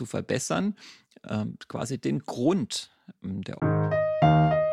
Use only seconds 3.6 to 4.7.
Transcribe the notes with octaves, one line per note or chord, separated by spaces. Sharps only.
G#2 D#3
D#5
D#2 D#3 F5
D#5